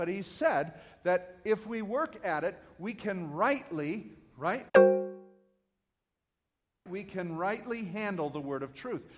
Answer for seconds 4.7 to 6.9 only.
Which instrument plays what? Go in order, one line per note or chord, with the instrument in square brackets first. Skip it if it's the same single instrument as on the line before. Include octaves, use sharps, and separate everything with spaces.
[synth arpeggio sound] G3 F#4 A#4 C5 G5